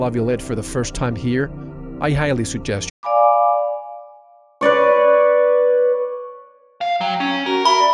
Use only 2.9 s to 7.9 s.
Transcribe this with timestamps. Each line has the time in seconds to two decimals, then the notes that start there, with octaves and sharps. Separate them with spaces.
3.03 D5 F5 G#5 B5 D6
4.61 B4 C#5 D5 C#6
6.81 F5
7.01 F#3 G5
7.20 C#4
7.46 F#4 A#4
7.65 E5 B5
7.79 D5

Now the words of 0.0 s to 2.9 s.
LaViolette for the first time here, I highly suggest